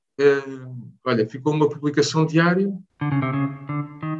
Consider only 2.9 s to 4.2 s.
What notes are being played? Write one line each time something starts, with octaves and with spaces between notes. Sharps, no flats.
D3
C#3
C3
C#3
D3
D#3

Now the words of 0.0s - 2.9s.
eh, olha, ficou uma publicação diária,